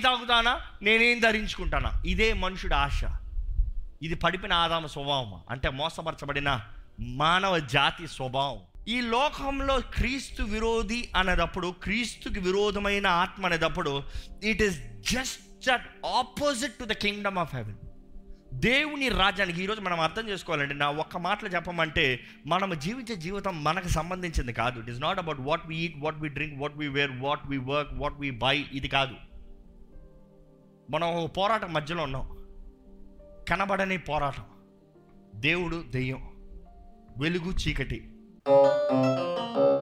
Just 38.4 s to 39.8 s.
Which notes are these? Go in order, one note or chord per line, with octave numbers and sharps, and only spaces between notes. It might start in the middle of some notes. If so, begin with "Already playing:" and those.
C#3
D4
C3
E5
F3
A#3
C#2